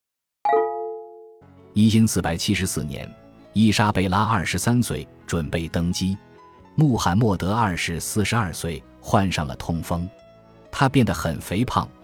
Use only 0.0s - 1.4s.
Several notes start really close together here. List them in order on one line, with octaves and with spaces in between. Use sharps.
G#5 F5 A4 F4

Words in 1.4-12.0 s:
一因四百七十四年，伊莎贝拉二十三岁，准备登基。穆罕默德二世四十二岁，患上了痛风，他变得很肥胖，